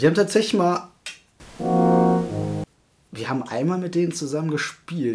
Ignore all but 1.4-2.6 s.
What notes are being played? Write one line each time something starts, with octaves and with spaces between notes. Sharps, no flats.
F3 A#3 C4 D#4 F4 F#4
G#2 D#3